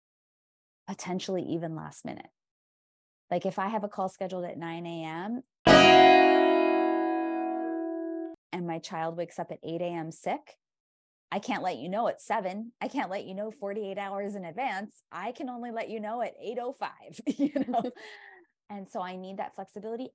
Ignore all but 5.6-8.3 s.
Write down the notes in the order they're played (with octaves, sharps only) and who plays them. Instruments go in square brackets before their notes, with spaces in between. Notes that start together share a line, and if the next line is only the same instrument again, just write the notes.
[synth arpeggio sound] G1 [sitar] A#3 C#4 D#5 [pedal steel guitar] E4 F#4 F#5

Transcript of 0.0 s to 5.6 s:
potentially even last minute. Like if I have a call scheduled at 9 a.m.